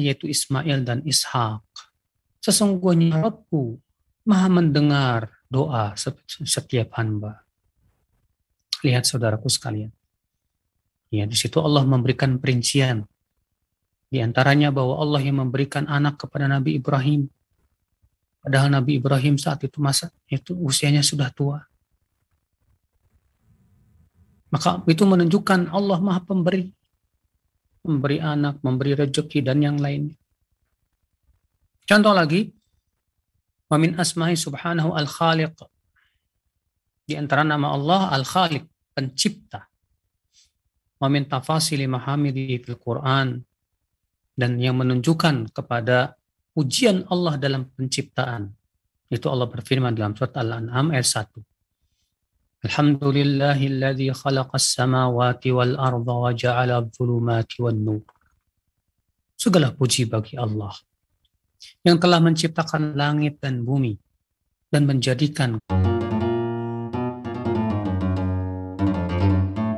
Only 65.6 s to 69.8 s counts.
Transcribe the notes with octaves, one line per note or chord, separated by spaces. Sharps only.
F#2
A#2
A#2
A2
A#2
B2
A#2
B2
A#2
A2
G#2
F#2
F#2
F#2
G2
F#2
F2
F2
G2
F#2
A2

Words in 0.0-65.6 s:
yaitu Ismail dan Ishak. Sesungguhnya Rabbku maha mendengar doa setiap hamba. Lihat saudaraku sekalian. Ya, di situ Allah memberikan perincian. Di antaranya bahwa Allah yang memberikan anak kepada Nabi Ibrahim Padahal Nabi Ibrahim saat itu masa itu usianya sudah tua. Maka itu menunjukkan Allah Maha Pemberi. Memberi anak, memberi rezeki dan yang lainnya. Contoh lagi, wa min asma'i subhanahu al-khaliq. Di antara nama Allah al-khaliq, pencipta. Wa min tafasili mahamidi fil Quran dan yang menunjukkan kepada ujian Allah dalam penciptaan. Itu Allah berfirman dalam surat Al-An'am ayat 1. Alhamdulillahilladzi khalaqas samawati wal arda wa ja'ala dhulumati wan nur. Segala puji bagi Allah yang telah menciptakan langit dan bumi dan menjadikan